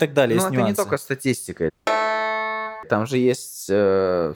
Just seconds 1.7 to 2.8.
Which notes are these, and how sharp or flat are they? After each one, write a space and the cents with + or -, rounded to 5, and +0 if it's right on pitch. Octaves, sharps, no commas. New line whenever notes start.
A3 -10